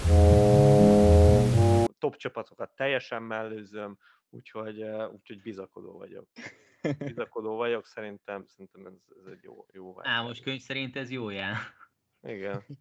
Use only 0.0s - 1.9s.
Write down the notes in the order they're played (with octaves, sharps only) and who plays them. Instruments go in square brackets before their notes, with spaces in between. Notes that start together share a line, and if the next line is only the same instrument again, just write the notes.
[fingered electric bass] E2 [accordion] G#2
[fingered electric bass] B2 F#3 A3
C#3
E3 G#3 C#4
E2
B2 G3 A#3
[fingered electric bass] G2 [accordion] A#2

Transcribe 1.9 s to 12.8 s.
top csapatokat teljesen mellőzöm, úgyhogy, úgyhogy bizakodó vagyok. Bizakodó vagyok, szerintem, szerintem ez, ez egy jó, jó Álmos könyv szerint ez jó jel. Igen,